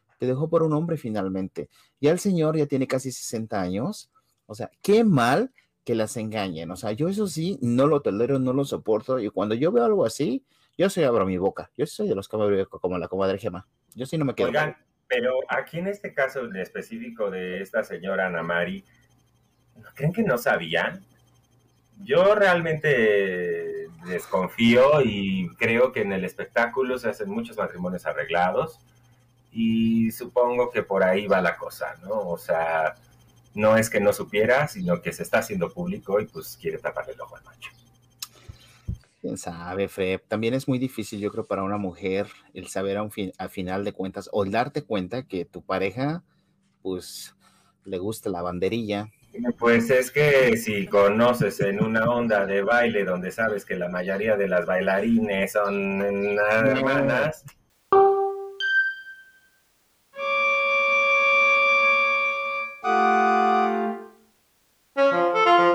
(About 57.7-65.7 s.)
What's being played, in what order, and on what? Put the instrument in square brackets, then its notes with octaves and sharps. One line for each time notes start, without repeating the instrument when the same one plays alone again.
[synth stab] G4
G6
[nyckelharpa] C#5 D6
[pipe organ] A3 F4 G4 [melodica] F#5 D6 D#6
[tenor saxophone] C#4
F3
A4
F4
F3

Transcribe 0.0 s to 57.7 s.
te dejó por un hombre finalmente. Ya el señor ya tiene casi 60 años, o sea, qué mal que las engañen, o sea, yo eso sí, no lo tolero, no lo soporto y cuando yo veo algo así, yo sí abro mi boca, yo soy de los que como la comadre Gema, yo sí no me quedo. Oigan, pero aquí en este caso en específico de esta señora Ana Mari, ¿creen que no sabían? Yo realmente desconfío y creo que en el espectáculo se hacen muchos matrimonios arreglados y supongo que por ahí va la cosa, ¿no? O sea, no es que no supiera, sino que se está haciendo público y pues quiere taparle el ojo al macho. Quién sabe, Fred. También es muy difícil, yo creo, para una mujer el saber a, un fin, a final de cuentas o el darte cuenta que tu pareja, pues, le gusta la banderilla. Pues es que si conoces en una onda de baile donde sabes que la mayoría de las bailarines son hermanas,